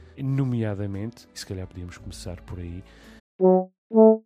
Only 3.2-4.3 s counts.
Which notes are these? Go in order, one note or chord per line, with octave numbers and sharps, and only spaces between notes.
F#3
A3